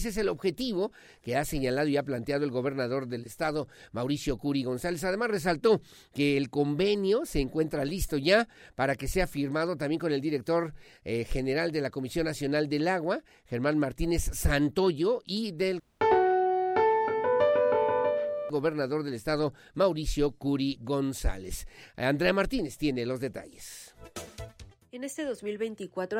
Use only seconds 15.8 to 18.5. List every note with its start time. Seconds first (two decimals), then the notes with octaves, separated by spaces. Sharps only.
16.01 A4
16.11 F#4
16.76 A4
17.08 A4
17.24 B4
17.40 D5
17.55 B4
17.72 A4
17.88 B4
18.04 D5